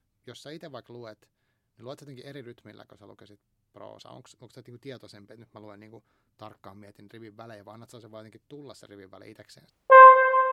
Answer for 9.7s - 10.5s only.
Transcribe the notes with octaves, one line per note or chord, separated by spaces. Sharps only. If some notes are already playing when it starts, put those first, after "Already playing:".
C5